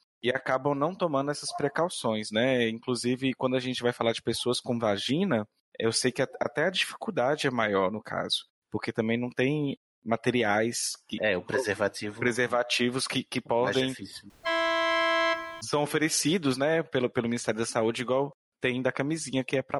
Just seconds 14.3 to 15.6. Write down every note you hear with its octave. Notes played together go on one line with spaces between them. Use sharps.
E4 C6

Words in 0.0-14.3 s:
e acabam não tomando essas precauções, né? Inclusive, quando a gente vai falar de pessoas com vagina, eu sei que até a dificuldade é maior no caso, porque também não tem materiais que é o preservativo preservativos que, que podem difícil, né?